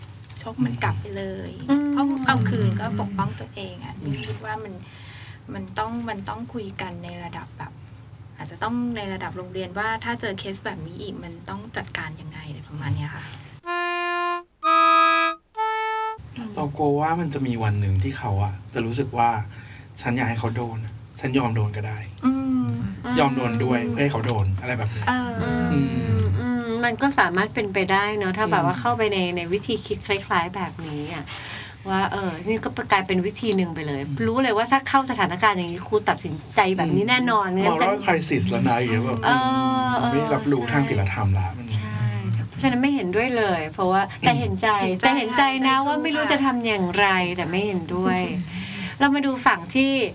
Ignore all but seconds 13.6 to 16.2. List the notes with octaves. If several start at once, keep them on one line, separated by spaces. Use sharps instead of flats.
F4
E4 D#6
A4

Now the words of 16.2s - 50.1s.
เรากลัวว่ามันจะมีวันหนึ่งที่เขาอะจะรู้สึกว่าฉันอยากให้เขาโดนฉันยอมโดนก็ได้อืมยอมโดนด้วยเพื่อให้เขาโดนอะไรแบบนี้เออออืมอืมมันก็สามารถเป็นไปได้เนอะถ้าแบบว่าเข้าไปในในวิธีคิดคล้าย ๆ แบบนี้อะว่าเออ นี่ก็กลายเป็นวิธีหนึ่งไปเลย รู้เลยว่าถ้าเข้าสถานการณ์อย่างนี้ครูตัดสินใจแบบนี้แน่นอนมงั้อนงจะว่าคริสิสแล้วนะอย่างเงี้ยแบบเออเออไม่รับรู้ทางศีลธรรมละมันใช่เพราะฉะนั้นไม่เห็นด้วยเลย เพราะว่าแต่เห็นใจเห็นใจแต่เห็นใจนะใจครูว่าไม่รู้ค่ะจะทำอย่างไรแต่ไม่เห็นด้วยเรามาดูฝั่งที่